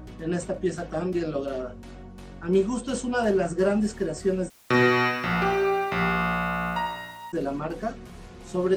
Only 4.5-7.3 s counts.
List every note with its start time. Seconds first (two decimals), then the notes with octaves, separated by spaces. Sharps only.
4.70 B2
5.23 A#1
5.42 G4
5.92 A#1
6.76 A#5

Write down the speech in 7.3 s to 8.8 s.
de la marca, sobre